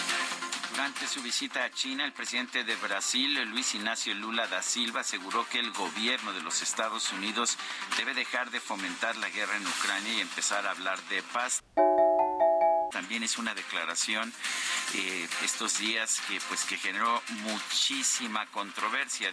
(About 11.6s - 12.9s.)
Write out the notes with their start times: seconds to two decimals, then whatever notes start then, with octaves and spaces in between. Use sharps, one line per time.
11.77 D#4 F#4 C#5 E5 G#5
11.98 E5 G#5
12.19 F#5 A5
12.40 E5 G#5
12.61 E5 G#5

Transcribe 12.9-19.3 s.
También es una declaración eh, estos días que pues que generó muchísima controversia.